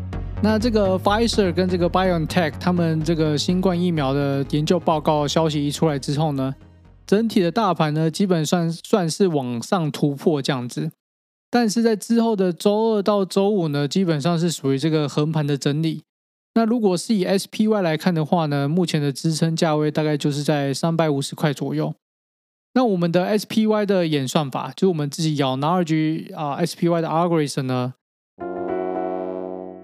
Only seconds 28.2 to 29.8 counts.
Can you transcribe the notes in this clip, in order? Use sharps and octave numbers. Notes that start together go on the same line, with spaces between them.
F#2 F4
F4
E4 F#4
E4 F#4